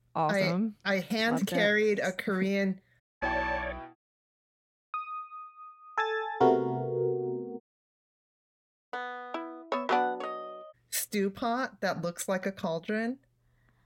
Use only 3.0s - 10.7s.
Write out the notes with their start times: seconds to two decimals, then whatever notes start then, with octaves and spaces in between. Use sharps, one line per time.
3.22 B1 B2 E4 C#5 D5 G5 A5
4.94 D#6
5.98 A4 G#5 A5 A6
6.40 C3 A3 B3 F#4 A#4
8.93 B3
9.34 E4
9.72 B3 C#5 E5
9.89 F#3 B3 D4 B4 F#5
10.20 C#5 D#5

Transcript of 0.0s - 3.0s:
Awesome. I Loved hand it. carried a Korean